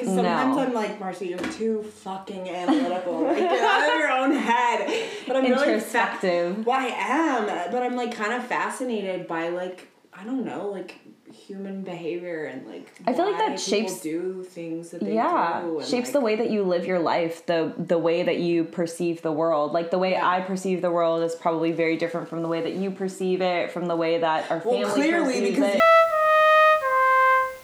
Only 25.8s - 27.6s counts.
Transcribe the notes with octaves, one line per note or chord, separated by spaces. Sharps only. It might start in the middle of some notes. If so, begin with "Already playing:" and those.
Already playing: E5
D#5
C5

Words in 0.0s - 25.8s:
Because sometimes No. I'm like, Marcy, you're too fucking analytical. like, get out of your own head. But I'm really fa- Introspective. well, I am, but I'm like kind of fascinated by like I don't know, like human behavior and like I feel like that shapes- do things that they yeah do. and, shapes like, the way that you live your life the the way that you perceive the world like the way Yeah. i perceive the world is probably very different from the way that you perceive it from the way that our family Well, clearly because it.